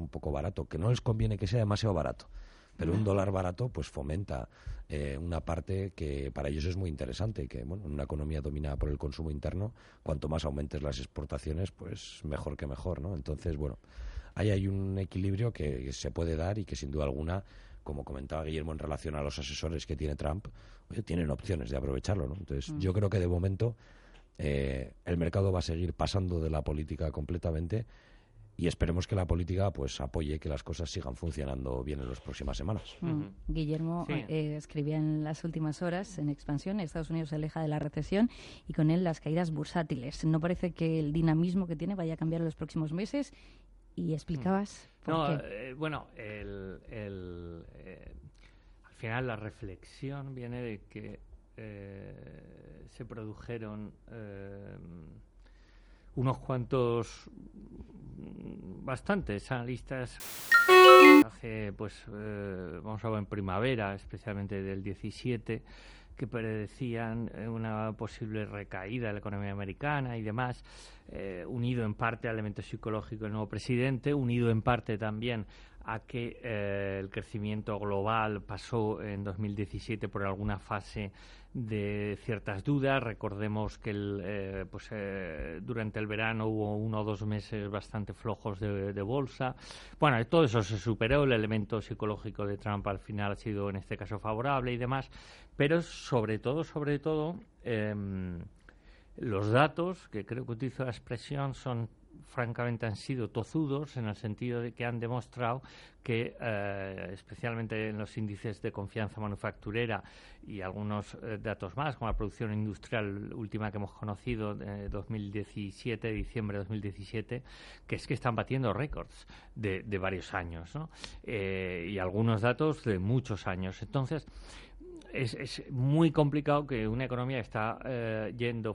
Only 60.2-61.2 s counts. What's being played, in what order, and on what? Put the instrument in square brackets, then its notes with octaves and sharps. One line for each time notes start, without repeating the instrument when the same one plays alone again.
[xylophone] F6 A#6
[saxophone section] F#4
[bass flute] C5 [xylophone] E6 F#7
[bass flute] D4 [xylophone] C7 D#7 E7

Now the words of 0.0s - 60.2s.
un poco barato, que no les conviene que sea demasiado barato. Pero un dólar barato pues fomenta eh, una parte que para ellos es muy interesante, que bueno, en una economía dominada por el consumo interno, cuanto más aumentes las exportaciones, pues mejor que mejor, ¿no? Entonces, bueno, ahí hay un equilibrio que se puede dar y que sin duda alguna como comentaba Guillermo en relación a los asesores que tiene Trump, tienen opciones de aprovecharlo. ¿no? Entonces, mm. yo creo que de momento eh, el mercado va a seguir pasando de la política completamente y esperemos que la política pues apoye que las cosas sigan funcionando bien en las próximas semanas. Mm. Guillermo eh, escribía en las últimas horas en expansión, Estados Unidos se aleja de la recesión y con él las caídas bursátiles. No parece que el dinamismo que tiene vaya a cambiar en los próximos meses y explicabas mm. no, eh, bueno, el, eh, al final la reflexión viene de que eh, se produjeron unos cuantos, bastantes analistas